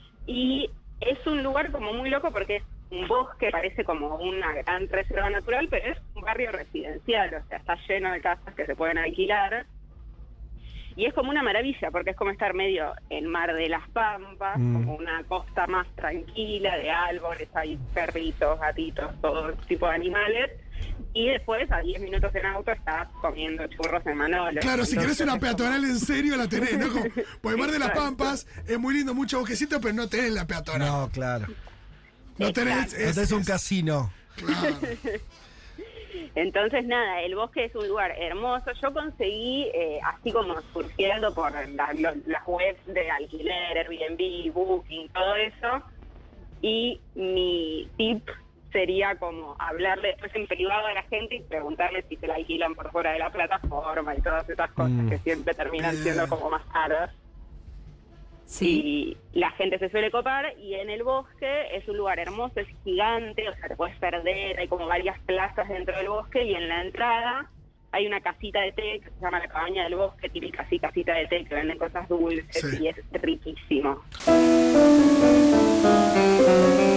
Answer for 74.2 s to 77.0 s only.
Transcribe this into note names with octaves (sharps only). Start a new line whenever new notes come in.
B3 E4 E5
D4 D5
C#4 C#5
B3 D4 D5
A3 E4 E5
G#3 F4 F5
G3
C4 C5
F#3
C#4 C#5
G3